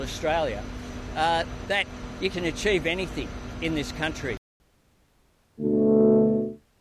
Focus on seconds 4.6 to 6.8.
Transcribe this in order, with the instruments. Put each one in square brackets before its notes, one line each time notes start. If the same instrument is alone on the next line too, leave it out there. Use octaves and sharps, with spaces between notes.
[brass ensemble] D2 B2 A3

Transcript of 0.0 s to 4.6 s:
Australia, uh, that you can achieve anything in this country.